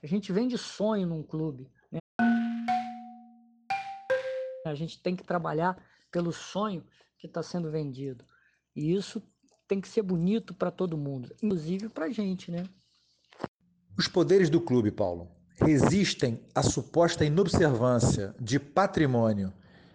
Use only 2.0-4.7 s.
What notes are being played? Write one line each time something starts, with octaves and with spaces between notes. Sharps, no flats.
A#3
F#5
G5
C5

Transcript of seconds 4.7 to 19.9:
a gente tem que trabalhar pelo sonho que está sendo vendido. E isso tem que ser bonito para todo mundo, inclusive para a gente, né? Os poderes do clube, Paulo, resistem à suposta inobservância de patrimônio